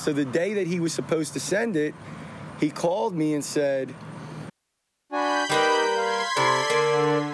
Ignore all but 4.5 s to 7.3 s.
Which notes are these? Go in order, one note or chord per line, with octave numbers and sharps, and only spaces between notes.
D4 F#4 G#5 B5 G6
G3 A#3 D#4 G4 B4
F5 C6 G#6 B6
C3 E4 A4 D5
D3 A#3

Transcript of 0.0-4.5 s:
So the day that he was supposed to send it, he called me and said,